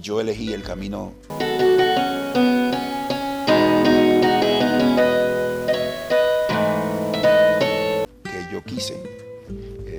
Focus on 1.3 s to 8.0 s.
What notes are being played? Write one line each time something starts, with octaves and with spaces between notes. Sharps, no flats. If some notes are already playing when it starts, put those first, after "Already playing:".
Already playing: F#2 D#3 G#3 B3
F#4 A4
F#4 A4
F#4 A4
C#4
B3
C#4
C#4
E2 B2 G#3 B3 D#4
D#4 F#4
D#4 F#4
E4 G#4
B3 D#4
C#4 E4
B4 D#5
D#5
C#5 E5
B4 D#5
G#2 E3 A3
E5
B4 D#5
A4 C#5